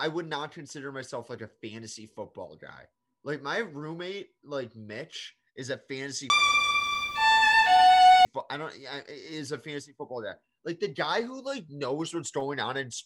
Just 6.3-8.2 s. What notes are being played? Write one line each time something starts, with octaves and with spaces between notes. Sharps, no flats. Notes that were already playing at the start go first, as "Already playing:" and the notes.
Already playing: D6
A5
F#5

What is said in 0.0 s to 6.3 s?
I would not consider myself like a fantasy football guy. Like my roommate, like Mitch, is a fantasy.